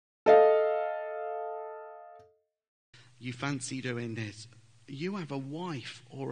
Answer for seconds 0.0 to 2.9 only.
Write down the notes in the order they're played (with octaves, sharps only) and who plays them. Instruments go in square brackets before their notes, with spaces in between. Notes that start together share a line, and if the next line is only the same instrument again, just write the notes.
[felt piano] A4 D#5 F5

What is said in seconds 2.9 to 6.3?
you fancy doing this. You have a wife or